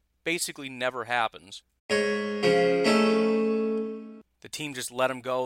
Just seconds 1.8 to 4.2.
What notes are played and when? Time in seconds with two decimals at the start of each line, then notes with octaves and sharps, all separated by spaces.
1.90 G#2 C#5
2.43 C#3 F3
2.85 A3 C#4 D#4 A4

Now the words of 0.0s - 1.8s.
basically never happens,